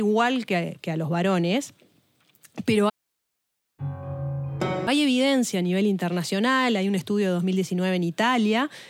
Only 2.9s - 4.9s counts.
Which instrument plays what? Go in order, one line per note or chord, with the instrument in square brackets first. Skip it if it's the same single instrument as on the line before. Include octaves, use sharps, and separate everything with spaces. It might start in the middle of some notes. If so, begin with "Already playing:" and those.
[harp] F#2 C#3 C4
E2 C6 D#7
A1 C6 D#7
[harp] D#2 [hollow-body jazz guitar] F#3